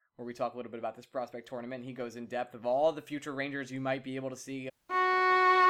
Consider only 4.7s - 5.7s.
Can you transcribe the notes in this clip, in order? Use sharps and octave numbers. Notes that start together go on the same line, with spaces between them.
F#4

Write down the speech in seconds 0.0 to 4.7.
where we talk a little bit about this prospect tournament. He goes in depth of all the future Rangers you might be able to see